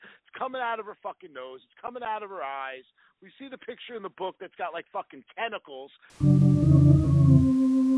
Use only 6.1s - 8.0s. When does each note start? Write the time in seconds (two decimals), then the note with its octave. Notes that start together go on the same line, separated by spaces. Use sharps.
6.20 F#2 C#3 F#3 D4
6.42 D4
6.62 F2 C#3 E3 D#4
6.70 C#4
6.76 D4
6.90 D#4
7.04 F2 C#3 E3 C#4
7.26 C4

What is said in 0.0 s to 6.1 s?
It's coming out of her fucking nose. It's coming out of her eyes. We see the picture in the book that's got like fucking tentacles